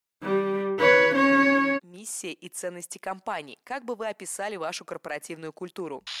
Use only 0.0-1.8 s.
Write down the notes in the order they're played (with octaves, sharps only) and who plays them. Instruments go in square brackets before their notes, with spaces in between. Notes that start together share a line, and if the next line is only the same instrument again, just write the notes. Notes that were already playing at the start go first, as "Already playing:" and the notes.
[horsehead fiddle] G3
B4 C#5
C#4 C#5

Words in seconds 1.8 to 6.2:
миссия и ценности компании? Как бы вы описали вашу корпоративную культуру?